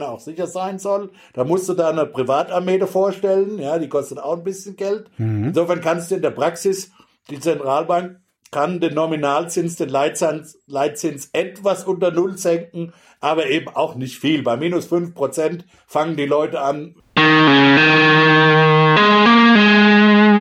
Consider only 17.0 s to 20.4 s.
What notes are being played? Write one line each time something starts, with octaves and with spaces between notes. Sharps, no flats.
D#3
C#3
D#3
G#3
A#3
G#3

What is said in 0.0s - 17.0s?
er auch sicher sein soll. Da musst du da eine Privatarmee vorstellen. Ja, die kostet auch ein bisschen Geld. Mhm. Insofern kannst du in der Praxis die Zentralbank kann den Nominalzins, den Leitzins, Leitzins etwas unter Null senken, aber eben auch nicht viel. Bei minus fünf Prozent fangen die Leute an,